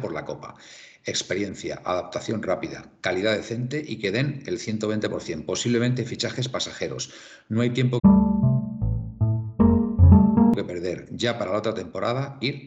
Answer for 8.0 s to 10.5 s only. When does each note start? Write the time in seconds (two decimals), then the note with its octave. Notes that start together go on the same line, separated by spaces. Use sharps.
8.04 C#2 G3 A3
8.43 C3
8.82 A1
9.21 A2
9.59 F1 G#3 A#3
9.99 F2 C#3
10.12 G3 A3
10.37 G#3 A#3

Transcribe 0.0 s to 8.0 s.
por la Copa. Experiencia, adaptación rápida, calidad decente y que den el 120%, posiblemente fichajes pasajeros. No hay tiempo